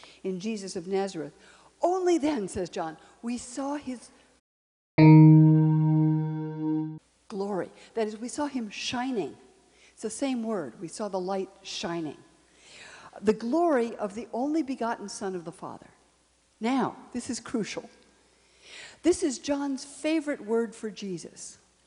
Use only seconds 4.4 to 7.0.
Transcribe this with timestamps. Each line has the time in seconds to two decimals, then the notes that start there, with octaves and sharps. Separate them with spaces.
4.98 D#3 D#4